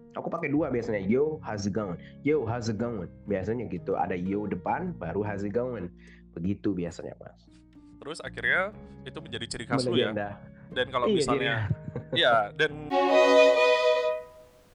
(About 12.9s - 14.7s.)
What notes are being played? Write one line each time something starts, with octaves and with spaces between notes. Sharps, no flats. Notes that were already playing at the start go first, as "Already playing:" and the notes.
Already playing: C#4 F#4
B4 D#5
B4 D#5